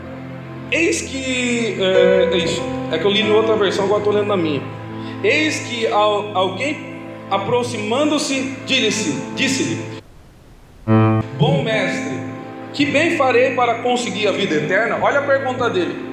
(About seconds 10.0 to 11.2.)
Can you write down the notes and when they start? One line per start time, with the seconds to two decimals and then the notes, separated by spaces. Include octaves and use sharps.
10.87 A2